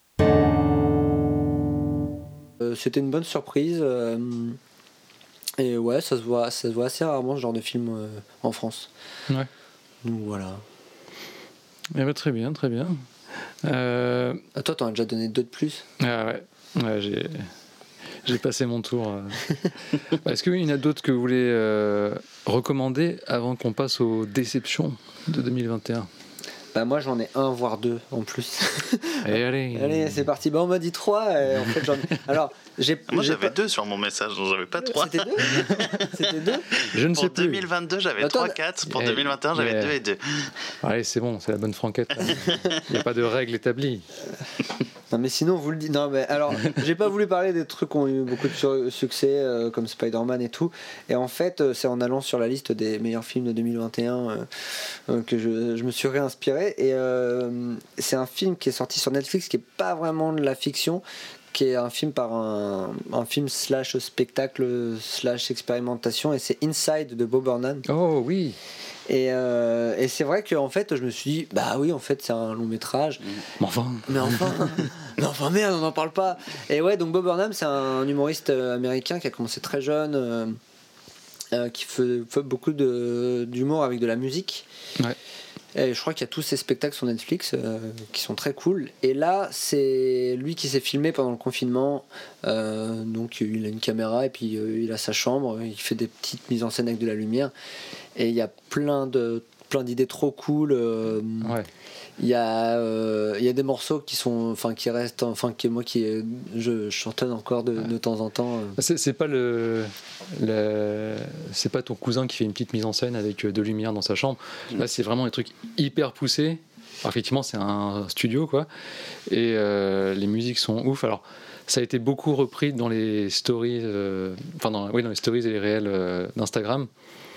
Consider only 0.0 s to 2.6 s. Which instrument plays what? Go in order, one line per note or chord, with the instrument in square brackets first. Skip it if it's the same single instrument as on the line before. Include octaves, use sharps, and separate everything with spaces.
[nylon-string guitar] E2 G#2 D3 A3 C#4 D#4